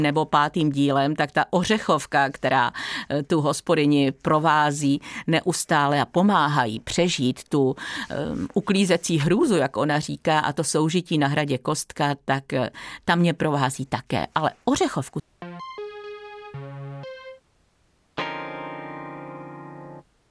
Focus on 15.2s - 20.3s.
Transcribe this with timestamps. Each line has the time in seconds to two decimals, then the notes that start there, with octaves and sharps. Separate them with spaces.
15.42 F3
15.59 C6
15.78 G#4
16.04 G#4
16.54 C#3
17.03 C5
18.18 D3 F3 C4 C#4 D#4 A#4